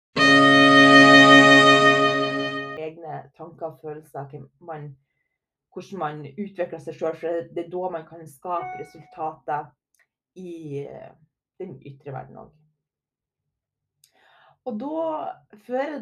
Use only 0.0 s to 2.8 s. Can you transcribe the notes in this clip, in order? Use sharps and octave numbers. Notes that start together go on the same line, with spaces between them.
C#3 D#5